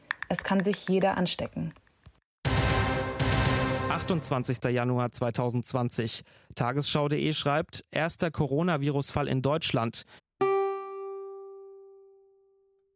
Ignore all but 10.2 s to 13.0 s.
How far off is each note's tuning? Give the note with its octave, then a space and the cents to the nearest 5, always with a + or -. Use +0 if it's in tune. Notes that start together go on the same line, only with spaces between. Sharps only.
G4 -5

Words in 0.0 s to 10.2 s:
Es kann sich jeder anstecken. 28. Januar 2020. Tagesschau.de schreibt, erster Coronavirus-Fall in Deutschland.